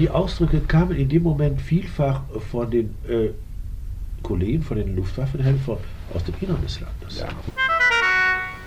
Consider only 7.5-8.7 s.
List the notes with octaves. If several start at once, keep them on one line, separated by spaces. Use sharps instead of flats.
C5
E5
B4
A#4
F#4